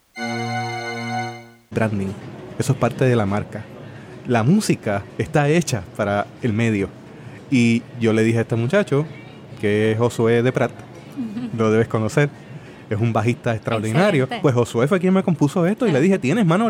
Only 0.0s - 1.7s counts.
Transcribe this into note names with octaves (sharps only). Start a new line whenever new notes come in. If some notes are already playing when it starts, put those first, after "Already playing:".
A#2 F#5 C7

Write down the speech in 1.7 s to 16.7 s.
branding, eso es parte de la marca. La música está hecha para el medio. Y yo le dije a este muchacho, que es Josué de Prat, lo debes conocer, es un bajista extraordinario. Excelente. Pues Josué fue quien me compuso esto y le dije, tienes mano